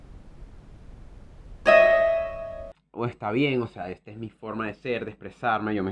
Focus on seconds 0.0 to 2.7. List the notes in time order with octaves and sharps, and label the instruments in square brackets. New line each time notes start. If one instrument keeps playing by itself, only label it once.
[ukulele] C#5 D#5 E5